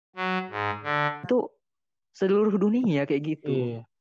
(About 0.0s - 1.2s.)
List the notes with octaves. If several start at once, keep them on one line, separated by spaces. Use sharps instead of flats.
F#3
G#2
D3